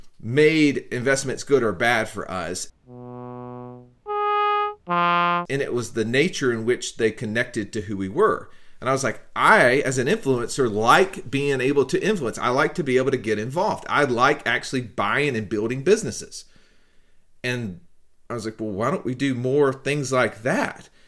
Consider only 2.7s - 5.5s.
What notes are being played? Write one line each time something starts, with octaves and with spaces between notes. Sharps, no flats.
B2
G#4
F3